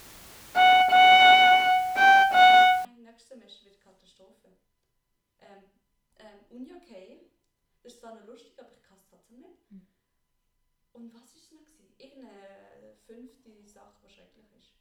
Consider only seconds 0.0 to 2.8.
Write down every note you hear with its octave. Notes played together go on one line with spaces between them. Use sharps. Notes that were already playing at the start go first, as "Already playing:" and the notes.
F#5
F#5
G5
F#5